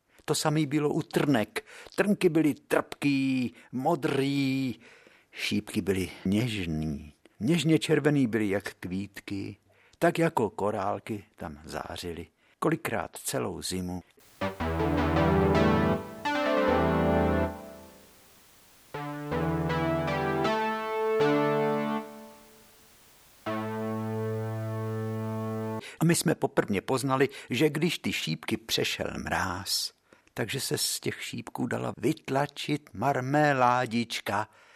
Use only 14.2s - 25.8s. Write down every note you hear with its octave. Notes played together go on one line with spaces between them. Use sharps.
G2 G3
E2 E3
D3
E2 E3
G2 G3
A2 A3
D4
C4
A3
G3
E2 E3
D3
E2 E3
E3 E4
G3 G4
A3 A4
D3 D4
A2 A3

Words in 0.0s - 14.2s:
To samé bylo u trnek. Trnky byly trpký, modrý, šípky byly něžný. Něžně červený byly jak kvítky, tak jako korálky tam zářily. Kolikrát celou zimu.